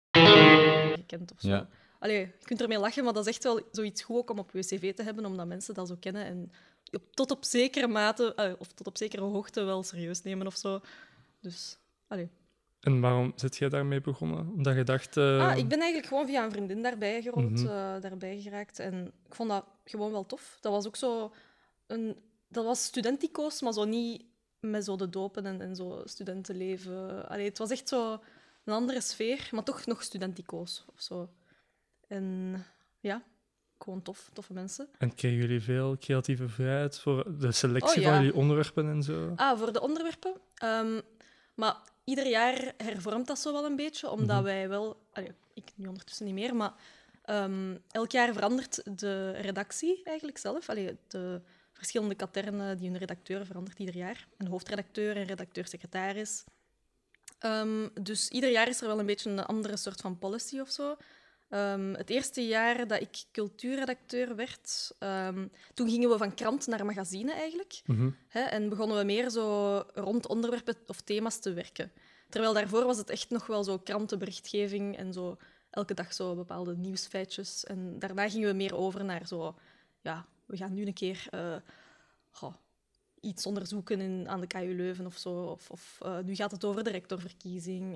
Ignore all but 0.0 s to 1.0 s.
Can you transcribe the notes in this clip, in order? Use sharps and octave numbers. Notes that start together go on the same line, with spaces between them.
E3
G#3
D#3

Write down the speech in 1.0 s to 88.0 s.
gekend of zo. Ja. Allee, je kunt ermee lachen, maar dat is echt wel zoiets goed ook om op je cv te hebben, omdat mensen dat zo kennen en tot op zekere mate, eh, of tot op zekere hoogte wel serieus nemen of zo. Dus, allee. En waarom zit jij daarmee begonnen? Omdat je dacht... eh, Ah, ik ben eigenlijk gewoon via een vriendin daarbij gerold, Mhm. eh, daarbij geraakt. En ik vond dat gewoon wel tof. Dat was ook zo een... Dat was studentico's, maar zo niet met zo de dopen en, en zo studentenleven. Allee, het was echt zo een andere sfeer, maar toch nog studentico's of zo. En ja, gewoon tof, toffe mensen. En kregen jullie veel creatieve vrijheid voor de selectie Oh, ja. van jullie onderwerpen en zo? Ah, voor de onderwerpen. Ehm, maar ieder jaar hervormt dat zo wel een beetje, omdat Mhm. wij wel... allee, ik nu ondertussen niet meer, maar ehm, elk jaar verandert de redactie eigenlijk zelf. Allee, de verschillende katernen die hun redacteur verandert ieder jaar. Een hoofdredacteur en redacteur-secretaris. Ehm, dus ieder jaar is er wel een beetje een andere soort van policy of zo. Ehm, het eerste jaar dat ik cultuurredacteur werd, ehm, toen gingen we van krant naar magazine eigenlijk. Mhm. Hè, en begonnen we meer zo rond onderwerpen of thema's te werken. Terwijl daarvoor was het echt nog wel zo krantenberichtgeving en zo elke dag zo bepaalde nieuwsfeitjes. En daarna gingen we meer over naar zo, ja, we gaan nu een keer eh, goh, iets onderzoeken in, aan de KU Leuven of zo. Of, of eh, nu gaat het over de rectorverkiezing